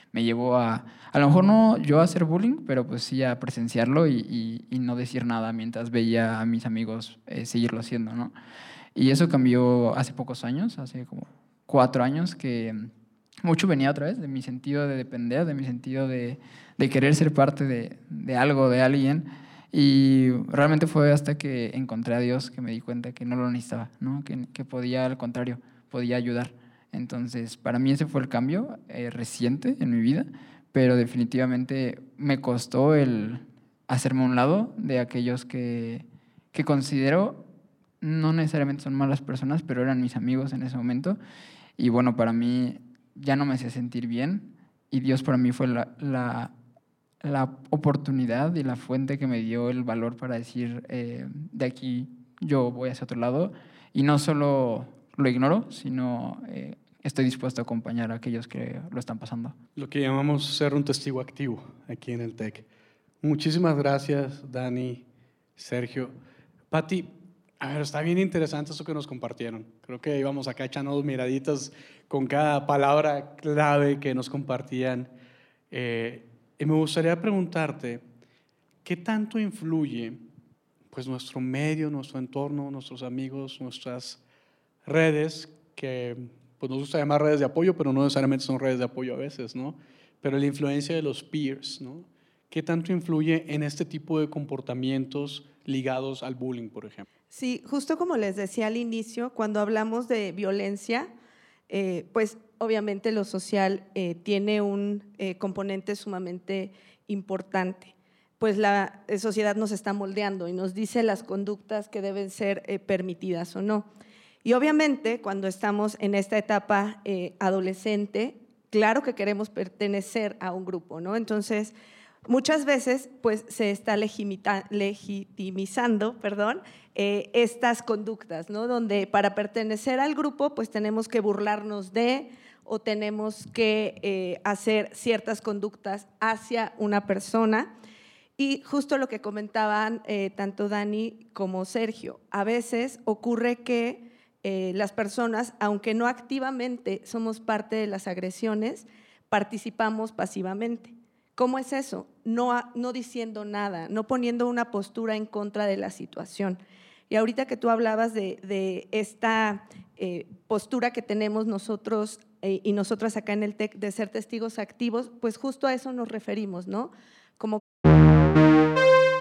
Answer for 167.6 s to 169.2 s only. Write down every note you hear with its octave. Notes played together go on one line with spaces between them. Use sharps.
D#2
D#3
C5